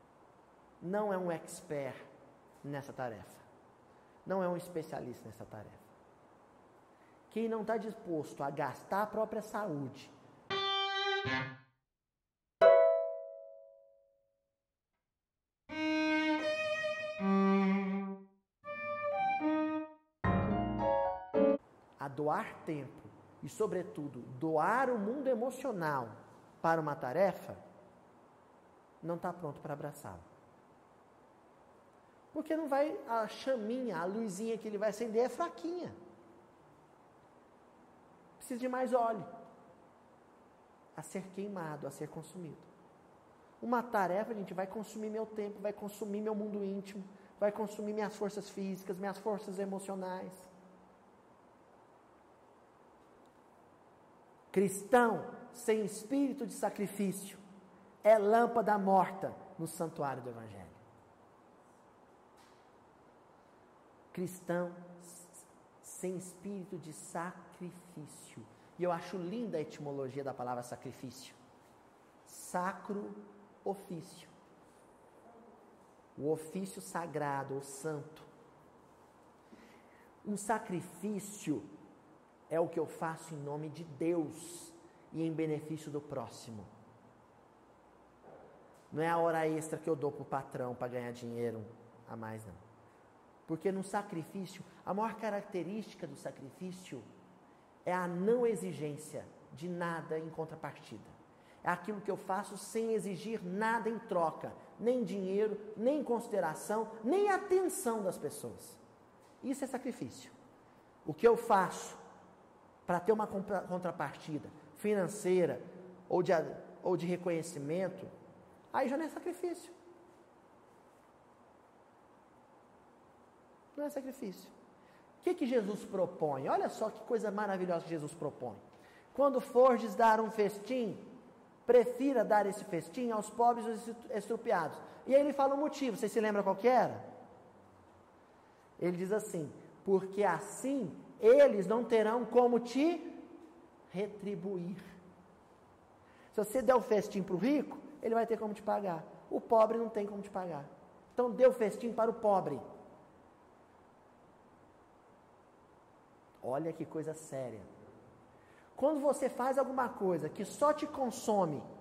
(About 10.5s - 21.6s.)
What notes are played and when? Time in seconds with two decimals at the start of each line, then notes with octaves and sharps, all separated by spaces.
10.51 G4
11.26 C3
12.61 B4 C#5 E5
15.71 D#4
16.42 D#5
17.20 G3
18.66 D5
19.15 G5
19.44 D#4
20.24 D1 F#2 G3 F5 C6 A#6
20.46 A#1 G#3 D#4 F5
20.79 C#5 E5 G#5 A#5
21.05 F#5
21.34 G#3 A#3 C#4 D4 A4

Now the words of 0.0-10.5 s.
não é um expert nessa tarefa, não é um especialista nessa tarefa. Quem não está disposto a gastar a própria saúde,